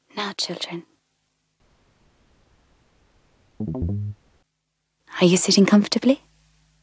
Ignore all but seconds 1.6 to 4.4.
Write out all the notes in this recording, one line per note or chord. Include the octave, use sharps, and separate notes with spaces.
A2
E2
C3
F2
G#2